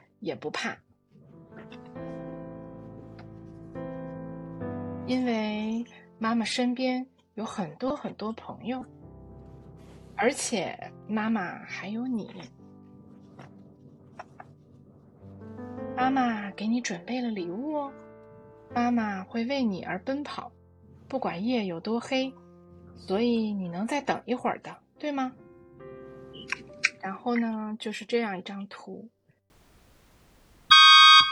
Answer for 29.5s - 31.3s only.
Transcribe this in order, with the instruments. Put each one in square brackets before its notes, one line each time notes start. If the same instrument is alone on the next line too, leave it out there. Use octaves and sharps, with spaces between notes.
[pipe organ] C#6 D#6 G6